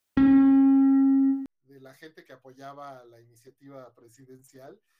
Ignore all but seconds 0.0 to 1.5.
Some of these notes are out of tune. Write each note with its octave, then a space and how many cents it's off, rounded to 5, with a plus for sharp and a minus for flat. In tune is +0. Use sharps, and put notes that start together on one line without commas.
C#4 -40